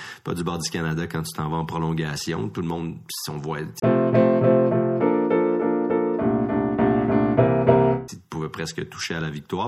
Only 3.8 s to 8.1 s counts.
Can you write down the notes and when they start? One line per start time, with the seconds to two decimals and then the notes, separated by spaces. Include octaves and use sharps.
3.82 C3 F3 A3 C4
4.12 C3 F3 A3 C4
4.41 C3 F3 A3 C4
4.71 C3 F3 A3 C4
5.00 F3 A#3 D4 A4
5.30 F3 A#3 D4 A4
5.59 F3 A#3 D4 A4
5.89 F3 A#3 D4 A4
6.19 C2 A#2 A3 D4
6.49 C2 A#2 A3 D4
6.78 C2 A#2 A3 D4
7.08 C2 A#2 A3 D4
7.36 C2 C3 E3 A#3 E4
7.67 C2 C3 E3 A#3 E4